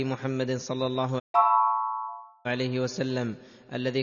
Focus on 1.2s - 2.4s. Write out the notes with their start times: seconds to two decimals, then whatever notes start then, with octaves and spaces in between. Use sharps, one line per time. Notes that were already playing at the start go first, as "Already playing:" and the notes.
1.34 F5 A5 B5 C#6 E6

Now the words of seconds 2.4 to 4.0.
عليه وسلم الذي